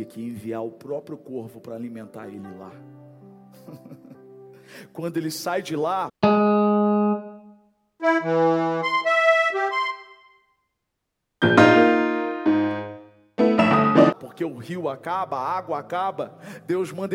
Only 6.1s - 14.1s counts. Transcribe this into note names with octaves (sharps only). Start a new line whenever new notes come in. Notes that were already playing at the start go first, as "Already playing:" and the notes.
G#3
E4
E3
C6
E5
G4
C6
A#1 F3 G6
A#1 D#4 F4
A#3
G#2
A3 B3 E4
A#1 A2 E5 E7
G1 A3 D#6
D3 E3 F3 C4 D#4 D5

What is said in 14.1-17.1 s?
porque o rio acaba, a água acaba, Deus manda